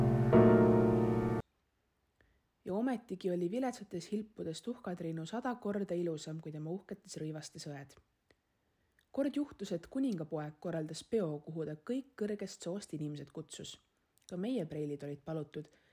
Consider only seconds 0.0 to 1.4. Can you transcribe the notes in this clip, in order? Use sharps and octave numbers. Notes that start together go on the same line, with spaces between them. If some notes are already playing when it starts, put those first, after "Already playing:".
Already playing: C2 A#2 A3
A#2 F#3 A3 D#4 A#4